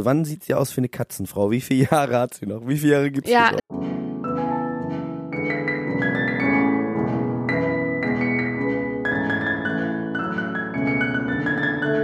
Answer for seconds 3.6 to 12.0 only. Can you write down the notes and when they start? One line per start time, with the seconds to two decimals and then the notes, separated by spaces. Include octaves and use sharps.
3.70 E2 C#3 F#3 A3
4.23 E2 C#3 E3 B3 E6
4.38 G#5
4.51 A5
4.78 F#1 F#2 E3
5.32 E2 D3 G#3 B3 C#7
5.50 B6
5.68 B6
5.86 E1 E2 C#3 F#3 B3
6.02 G#6
6.15 A6
6.28 B6
6.40 A1 A2 G#3 C#4 C#7
6.94 F#1 E2 B2 G#3
7.48 F#2 E3 B3 B6
8.03 E2 B2 G#3 B6
8.21 C#7
8.39 B6
8.57 C#2 C#3 G#3 B3
9.05 G#6
9.11 G#2 E3 A3 C#4 A6
9.30 G#6
9.41 A6
9.47 G#6
9.65 A1 A2 E3 F#6
10.15 F#6
10.19 A1 A2 F#3 E6
10.38 F#6
10.55 G#6
10.74 C#2 B2 A3 C#4 C#7
10.87 C#7
11.01 F#6
11.14 F#6
11.28 F#1 E2 D3 A6
11.46 G#6
11.58 A6
11.63 G#6
11.82 D3 A3 F#6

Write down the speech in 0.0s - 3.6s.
Wann sieht sie aus wie eine Katzenfrau? Wie viele Jahre hat sie noch? Wie viele Jahre gibt's Ja, sie noch?